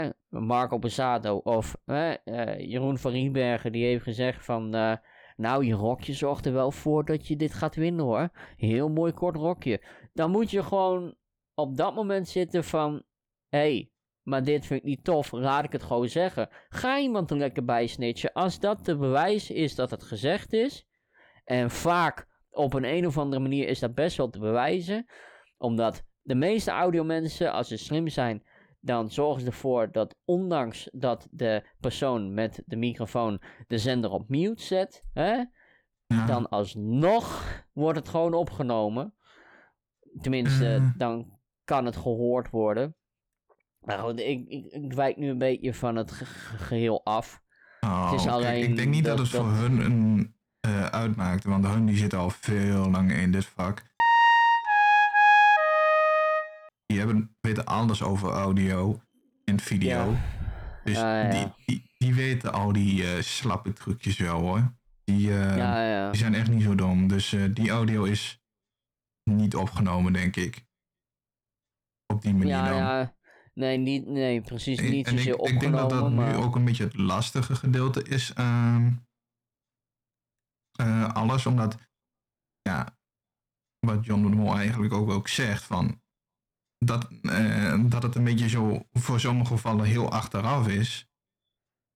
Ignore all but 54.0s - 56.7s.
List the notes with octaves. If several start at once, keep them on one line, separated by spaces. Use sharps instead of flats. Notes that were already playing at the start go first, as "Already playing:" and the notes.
Already playing: A#5
G#5
G#5
D#5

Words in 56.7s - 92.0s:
Die hebben, weten alles over audio en video. Dus Die, die, die, weten al die uh, slappe trucjes wel hoor. Die, uh, die zijn echt niet zo dom. Dus die audio is niet opgenomen, denk ik. Op die manier ja, dan. Nee, niet, nee, precies niet en, zozeer ik, Ik denk dat dat nu ook een beetje het lastige gedeelte is. Uh, alles, omdat ja, wat John de Mol eigenlijk ook, ook zegt, van dat, eh, dat het een beetje zo voor sommige gevallen heel achteraf is.